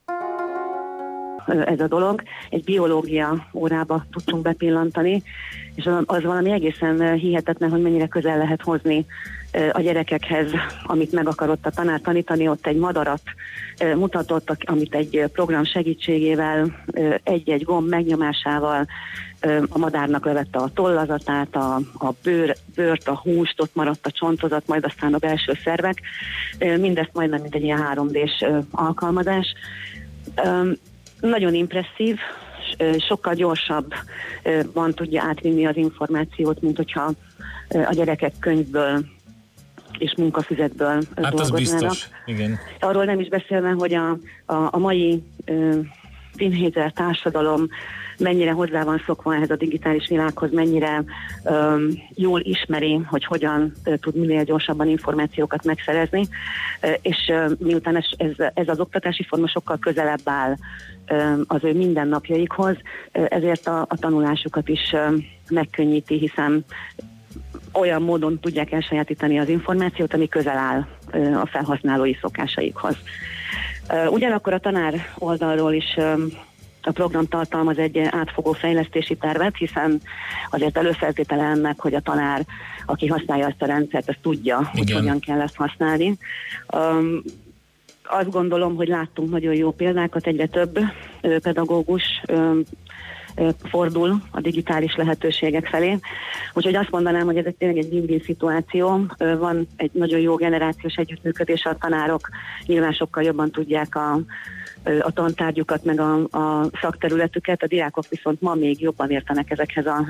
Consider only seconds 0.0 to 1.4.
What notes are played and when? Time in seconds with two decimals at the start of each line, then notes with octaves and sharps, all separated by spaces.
0.08 F4
0.20 G#3 F#4
0.39 F4
0.47 C#4
0.55 F#4
0.73 C#4
0.99 C#4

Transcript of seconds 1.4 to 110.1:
ez a dolog. Egy biológia órába tudtunk bepillantani, és az- valami egészen hihetetlen, hogy mennyire közel lehet hozni a gyerekekhez, amit meg akarott a tanár tanítani. Ott egy madarat mutatott, amit egy program segítségével, egy-egy gomb megnyomásával a madárnak levette a tollazatát, a, a bőr, bőrt, a húst, ott maradt a csontozat, majd aztán a belső szervek. Mindezt majdnem, mint egy ilyen 3D-s ö, alkalmazás. Nagyon impresszív, sokkal gyorsabban tudja átvinni az információt, mint hogyha a gyerekek könyvből és munkafüzetből Hát dolgoznának. biztos. Igen. Arról nem is beszélve, hogy a, a, a mai ö, teenager társadalom mennyire hozzá van szokva ehhez a digitális világhoz, mennyire ö, jól ismeri, hogy hogyan ö, tud minél gyorsabban információkat megszerezni, ö, és ö, miután ez, ez, ez az oktatási forma sokkal közelebb áll ö, az ő mindennapjaikhoz, ö, ezért a, a tanulásukat is ö, megkönnyíti, hiszen olyan módon tudják elsajátítani az információt, ami közel áll a felhasználói szokásaikhoz. Ugyanakkor a tanár oldalról is a program tartalmaz egy átfogó fejlesztési tervet, hiszen azért előfeltétele ennek, hogy a tanár, aki használja ezt a rendszert, ezt tudja, hogy Igen. hogyan kell ezt használni. Um, azt gondolom, hogy láttunk nagyon jó példákat, egyre több pedagógus fordul a digitális lehetőségek felé. Úgyhogy azt mondanám, hogy ez egy tényleg egy win-win szituáció. Van egy nagyon jó generációs együttműködés, a tanárok nyilván sokkal jobban tudják a, a tantárgyukat, meg a, a szakterületüket, a diákok viszont ma még jobban értenek ezekhez a